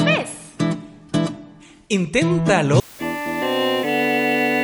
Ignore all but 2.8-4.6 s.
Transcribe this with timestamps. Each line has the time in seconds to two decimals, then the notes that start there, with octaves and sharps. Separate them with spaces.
3.00 E2 D4
3.25 E2
3.41 B2 C4
3.83 D3 B3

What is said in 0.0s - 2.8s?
vez. Inténtalo